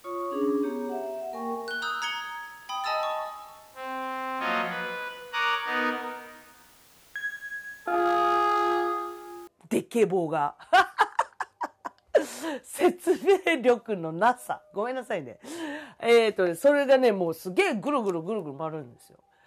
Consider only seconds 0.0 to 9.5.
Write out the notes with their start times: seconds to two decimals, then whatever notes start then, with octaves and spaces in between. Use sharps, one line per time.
0.04 F4 C#5 C#6 D#6
0.31 C#4 D4 G#4
0.63 B3 G4 C#5 A#5
0.89 E5 F#5
1.33 A#3 A#4 G5 G#5 C#6
1.68 F#6 G7
1.82 A#5 D#6 E6 G6
2.02 A#5 G#6 C#7 G7
2.69 G5 B5 D#6
2.84 D#5 G#5 A5 D#6 E6 A6
3.03 C#6
3.75 C4
4.40 F3 F#3 A#3 F4 C#5 D#5
4.70 B4
5.33 A#4 C#5 A#5 D6 D#6 F#6
5.66 B3 D#4 A#4
7.16 G#6
7.87 F4 G#4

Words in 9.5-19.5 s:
でっけえ棒が。説明力のなさ。ごめんなさいね。えっ、ー、と、それがね、もうすげえぐるぐるぐるぐる回るんですよ。